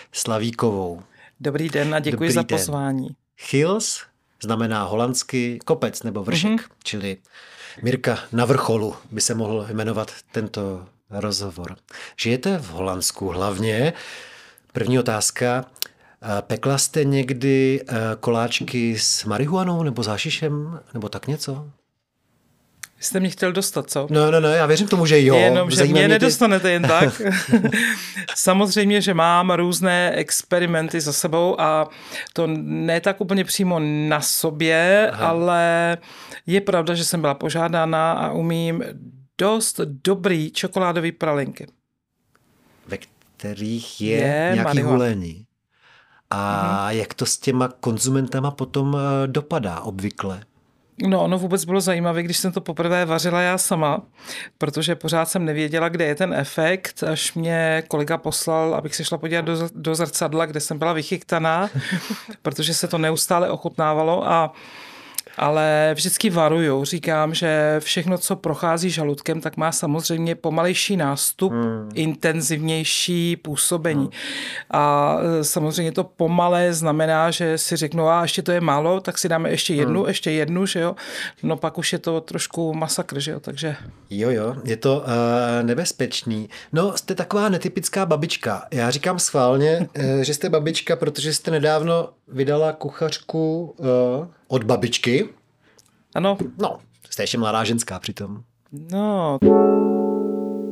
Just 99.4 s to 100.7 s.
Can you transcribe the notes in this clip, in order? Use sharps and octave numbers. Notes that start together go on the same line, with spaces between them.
G#3 C#4 F#4 A4